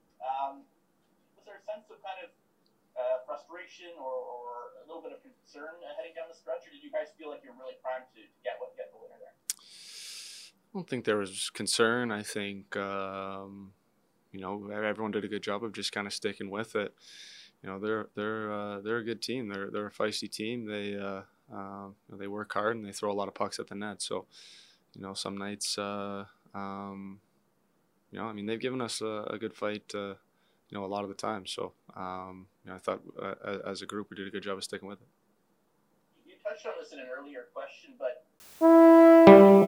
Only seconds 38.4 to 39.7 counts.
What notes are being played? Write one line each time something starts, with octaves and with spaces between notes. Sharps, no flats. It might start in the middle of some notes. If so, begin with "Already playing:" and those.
E4
G3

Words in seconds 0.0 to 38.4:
Um, was there a sense of kind of uh, frustration or, or, a little bit of concern heading down the stretch, or did you guys feel like you're really primed to, to get what get the winner there? I don't think there was concern. I think um, you know everyone did a good job of just kind of sticking with it. You know they're they're uh, they're a good team. They're they're a feisty team. They uh, uh, you know, they work hard and they throw a lot of pucks at the net. So you know some nights uh, um, you know I mean they've given us a, a good fight. Uh, you know a lot of the time. So um, you know I thought uh, as a group we did a good job of sticking with it. You touched on this in an earlier question, but